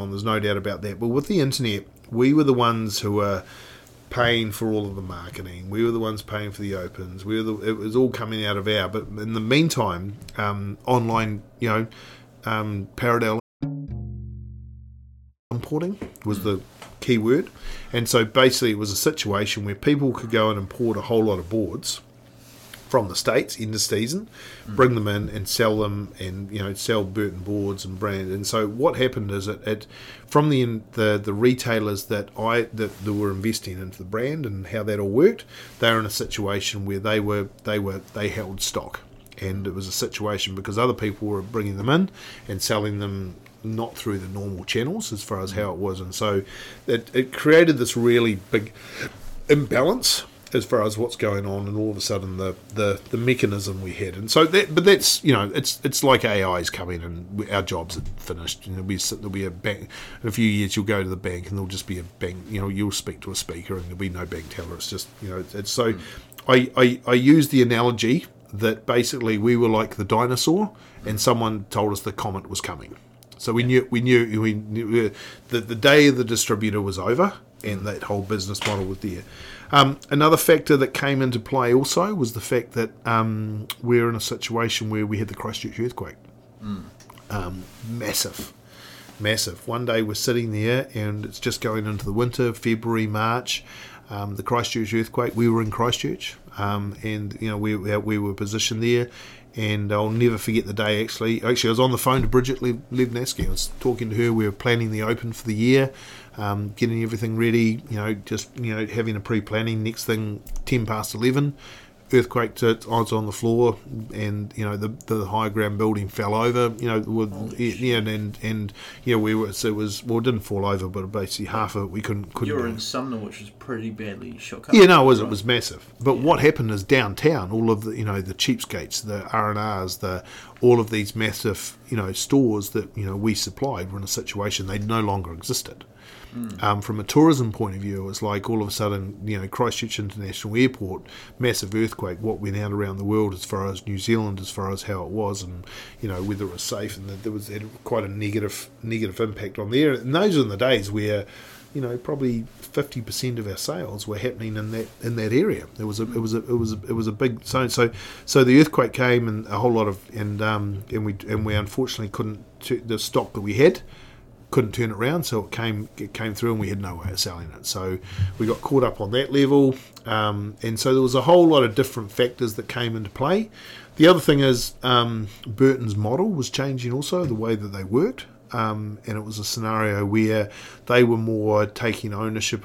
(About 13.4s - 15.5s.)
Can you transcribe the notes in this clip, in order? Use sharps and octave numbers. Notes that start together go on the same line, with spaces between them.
D3 C#4
C#2 A#2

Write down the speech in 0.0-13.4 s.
on. There's no doubt about that. But with the internet, we were the ones who were paying for all of the marketing. We were the ones paying for the opens. We were the, it was all coming out of our. But in the meantime, um, online, you know, um, parallel